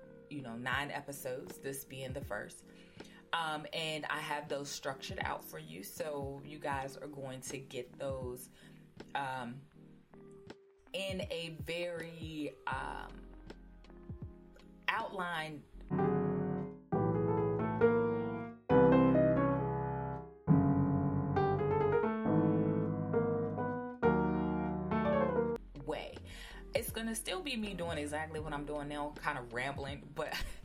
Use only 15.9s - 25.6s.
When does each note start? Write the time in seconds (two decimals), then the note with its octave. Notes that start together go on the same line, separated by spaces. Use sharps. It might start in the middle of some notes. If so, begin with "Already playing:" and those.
Already playing: G#1 D3 F#3
15.98 G4
16.04 G#4
16.92 B1 A2 E3 G4
17.15 G#4
17.28 A4
17.37 G#4
17.59 A3 A4
17.81 A#3 A#4
18.69 C2 C3 E3 B3 B4
18.92 C4 C5
19.15 D#4 D#5
19.36 C#4 C#5
19.59 G#4
20.47 G1 F#2 C#3
21.36 G4
21.59 G#4
21.71 A4
21.81 G#4
21.92 A#4
22.03 A3 A4
22.25 G#1 G#2 E3
23.13 A#3 A#4
23.58 B3 B4
24.03 D#2 D#3 F#3 A#3 A#4
24.91 A3 A4
25.05 D5
25.13 C#5
25.21 C5
25.28 B4
25.36 A#3 A#4